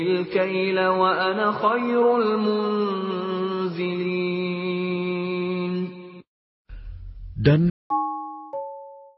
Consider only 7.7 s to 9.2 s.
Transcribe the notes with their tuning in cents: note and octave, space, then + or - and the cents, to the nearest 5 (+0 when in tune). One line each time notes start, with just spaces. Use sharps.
D#4 +0 G#5 +0 C#6 -15
C#5 +0 A5 +0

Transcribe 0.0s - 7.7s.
الكيل وأنا خير المنزلين Dan